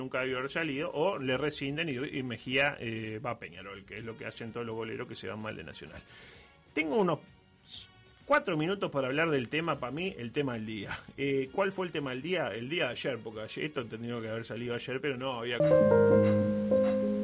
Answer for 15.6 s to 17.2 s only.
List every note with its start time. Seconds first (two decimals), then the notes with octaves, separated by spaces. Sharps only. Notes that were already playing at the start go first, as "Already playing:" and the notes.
Already playing: D#3 D5
15.71 C5
15.81 G#2
15.91 A#4
16.11 G#2 C5
16.42 G#2
16.71 C4 C5
17.02 G#3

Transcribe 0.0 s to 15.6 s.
nunca debió haber salido, o le rescinden y, y Mejía eh, va a Peñarol, que es lo que hacen todos los goleros que se van mal de Nacional. Tengo unos cuatro minutos para hablar del tema, para mí, el tema del día. Eh, ¿Cuál fue el tema del día? El día de ayer, porque ayer, esto tendría que haber salido ayer, pero no, había